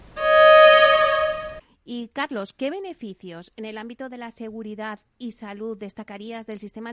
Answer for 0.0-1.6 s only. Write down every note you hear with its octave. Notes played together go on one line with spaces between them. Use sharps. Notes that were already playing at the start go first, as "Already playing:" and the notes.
C#5 D#5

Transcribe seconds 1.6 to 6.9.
Y Carlos, ¿qué beneficios en el ámbito de la seguridad y salud destacarías del sistema